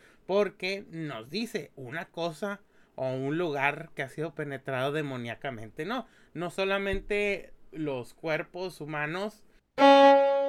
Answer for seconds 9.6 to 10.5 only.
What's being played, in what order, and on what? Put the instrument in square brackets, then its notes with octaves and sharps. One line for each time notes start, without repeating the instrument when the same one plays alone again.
[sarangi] C#4